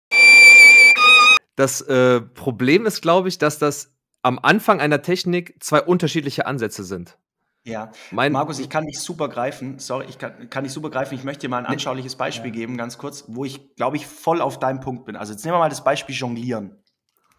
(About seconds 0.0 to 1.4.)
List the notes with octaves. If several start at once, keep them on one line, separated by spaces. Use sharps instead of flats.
D7
D#6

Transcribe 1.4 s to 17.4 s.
Das äh, Problem ist, glaube ich, dass das am Anfang einer Technik zwei unterschiedliche Ansätze sind. Ja, mein, Markus, ich kann dich super greifen. Sorry, ich kann, kann dich super greifen. Ich möchte dir mal ein anschauliches Beispiel ja. geben, ganz kurz, wo ich, glaube ich, voll auf deinem Punkt bin. Also jetzt nehmen wir mal das Beispiel Jonglieren.